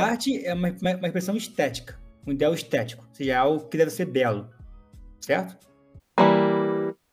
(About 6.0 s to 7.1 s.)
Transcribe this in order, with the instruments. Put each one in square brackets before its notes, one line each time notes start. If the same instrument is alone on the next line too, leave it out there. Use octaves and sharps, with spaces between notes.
[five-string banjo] E3 G3 A#3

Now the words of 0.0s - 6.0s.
arte é uma, uma, uma expressão estética. Um ideal estético. Ou seja, é algo que deve ser belo. Certo?